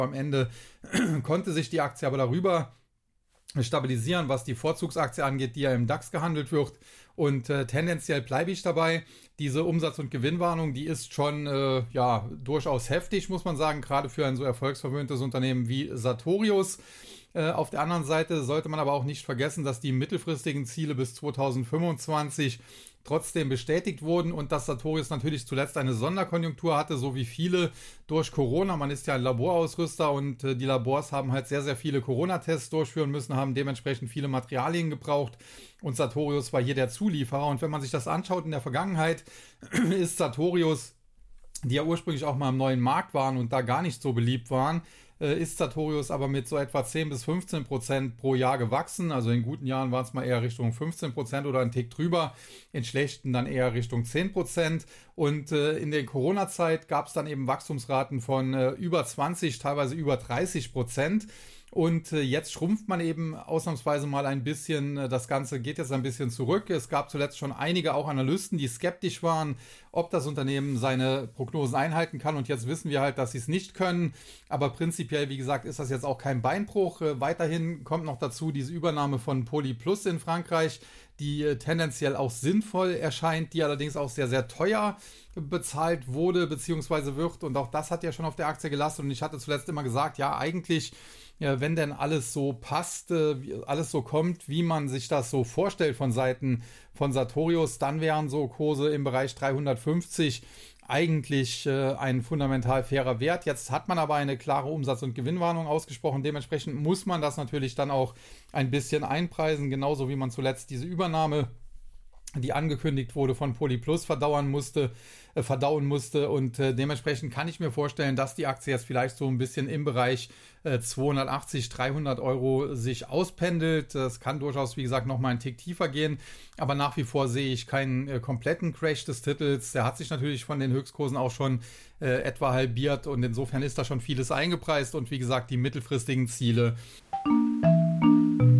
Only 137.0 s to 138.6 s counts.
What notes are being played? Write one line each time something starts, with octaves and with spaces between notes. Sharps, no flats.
G5
A#3 D4
E3 E5
A#3 D4
B2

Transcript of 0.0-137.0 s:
Am Ende konnte sich die Aktie aber darüber stabilisieren, was die Vorzugsaktie angeht, die ja im DAX gehandelt wird. Und äh, tendenziell bleibe ich dabei. Diese Umsatz- und Gewinnwarnung, die ist schon äh, ja durchaus heftig, muss man sagen, gerade für ein so erfolgsverwöhntes Unternehmen wie Sartorius. Äh, auf der anderen Seite sollte man aber auch nicht vergessen, dass die mittelfristigen Ziele bis 2025 trotzdem bestätigt wurden und dass Sartorius natürlich zuletzt eine Sonderkonjunktur hatte, so wie viele durch Corona. Man ist ja ein Laborausrüster und äh, die Labors haben halt sehr, sehr viele Corona-Tests durchführen müssen, haben dementsprechend viele Materialien gebraucht und Sartorius war hier der Zulieferer. Und wenn man sich das anschaut in der Vergangenheit, ist Sartorius die ja ursprünglich auch mal im neuen Markt waren und da gar nicht so beliebt waren, äh, ist Sartorius aber mit so etwa 10 bis 15 Prozent pro Jahr gewachsen. Also in guten Jahren waren es mal eher Richtung 15 Prozent oder ein Tick drüber, in schlechten dann eher Richtung 10 Prozent. Und äh, in der Corona-Zeit gab es dann eben Wachstumsraten von äh, über 20, teilweise über 30 Prozent. Und äh, jetzt schrumpft man eben ausnahmsweise mal ein bisschen. Äh, das Ganze geht jetzt ein bisschen zurück. Es gab zuletzt schon einige auch Analysten, die skeptisch waren, ob das Unternehmen seine Prognosen einhalten kann. Und jetzt wissen wir halt, dass sie es nicht können. Aber prinzipiell, wie gesagt, ist das jetzt auch kein Beinbruch. Äh, weiterhin kommt noch dazu diese Übernahme von Poly Plus in Frankreich, die tendenziell auch sinnvoll erscheint, die allerdings auch sehr, sehr teuer bezahlt wurde beziehungsweise wird. Und auch das hat ja schon auf der Aktie gelastet. Und ich hatte zuletzt immer gesagt, ja, eigentlich wenn denn alles so passt, alles so kommt, wie man sich das so vorstellt von Seiten von Sartorius, dann wären so Kurse im Bereich 350 eigentlich äh, ein fundamental fairer Wert. Jetzt hat man aber eine klare Umsatz- und Gewinnwarnung ausgesprochen. Dementsprechend muss man das natürlich dann auch ein bisschen einpreisen, genauso wie man zuletzt diese Übernahme die angekündigt wurde von Polyplus verdauern musste, verdauen musste und äh, dementsprechend kann ich mir vorstellen, dass die Aktie jetzt vielleicht so ein bisschen im Bereich äh, 280, 300 Euro sich auspendelt. Das kann durchaus, wie gesagt, noch mal einen Tick tiefer gehen, aber nach wie vor sehe ich keinen äh, kompletten Crash des Titels. Der hat sich natürlich von den Höchstkursen auch schon äh, etwa halbiert und insofern ist da schon vieles eingepreist und wie gesagt, die mittelfristigen Ziele